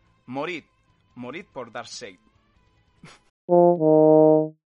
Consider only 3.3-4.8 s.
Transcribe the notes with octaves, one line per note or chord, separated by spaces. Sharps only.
F3
D#3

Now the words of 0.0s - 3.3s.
Morid. Morid por Darkseid.